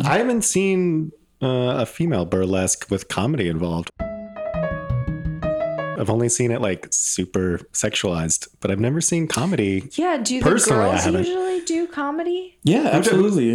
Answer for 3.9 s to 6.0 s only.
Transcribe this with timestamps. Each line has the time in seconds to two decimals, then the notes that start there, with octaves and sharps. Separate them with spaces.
3.99 G#3 E5
4.36 D#5
4.45 E5
4.54 E3 D#5
4.63 C#5
4.71 D#3
4.90 B2
5.07 D#3
5.25 D#3
5.42 D#3 D#5
5.60 E5
5.78 C#5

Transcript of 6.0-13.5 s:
I've only seen it like super sexualized, but I've never seen comedy. Yeah, do the Personally, I girls haven't. usually do comedy? Yeah, absolutely.